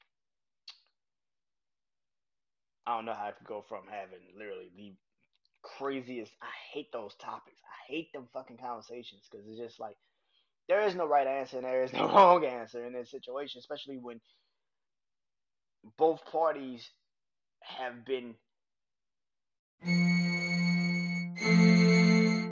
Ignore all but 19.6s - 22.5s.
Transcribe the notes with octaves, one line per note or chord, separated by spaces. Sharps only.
F3 C#7
F3 A3 C7 C#7